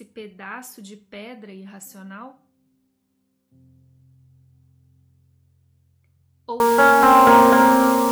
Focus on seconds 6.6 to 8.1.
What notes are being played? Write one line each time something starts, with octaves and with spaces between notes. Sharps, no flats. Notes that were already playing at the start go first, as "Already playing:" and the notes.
Already playing: A#3
C#4
C4
A#3
A#3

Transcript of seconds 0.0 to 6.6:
pedaço de pedra irracional? Ou